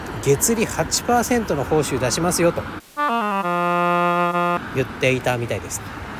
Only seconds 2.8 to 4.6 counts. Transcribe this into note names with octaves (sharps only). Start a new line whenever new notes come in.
D4
A#3
G#3
G3
F3
F3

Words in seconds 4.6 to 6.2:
言っていたみたいです